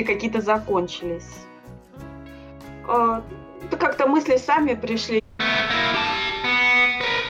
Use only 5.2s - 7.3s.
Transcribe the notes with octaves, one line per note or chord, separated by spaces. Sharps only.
A3 B3
A#3 E4
G4 A5
B3
A#4 B4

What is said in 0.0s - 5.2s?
какие-то закончились. А, как-то мысли сами пришли,